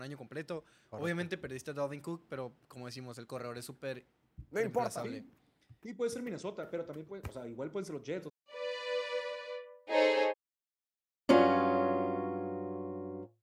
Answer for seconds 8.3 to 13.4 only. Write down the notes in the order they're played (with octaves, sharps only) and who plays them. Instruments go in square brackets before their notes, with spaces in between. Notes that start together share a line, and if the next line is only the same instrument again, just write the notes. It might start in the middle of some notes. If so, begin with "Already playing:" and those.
[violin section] B4 D5
D#4 G#4 A4 C5 C#5
[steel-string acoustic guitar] G2 F#3 C#4 F4